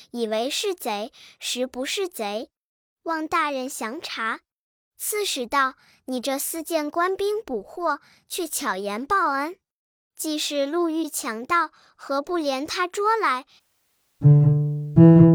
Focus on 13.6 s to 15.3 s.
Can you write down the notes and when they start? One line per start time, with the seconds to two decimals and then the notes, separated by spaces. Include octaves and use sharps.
14.22 D3
14.97 E3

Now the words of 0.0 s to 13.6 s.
以为是贼，实不是贼，望大人详查。刺史道：“你这私见官兵捕获，却巧言报恩。既是路遇强盗，何不连他捉来，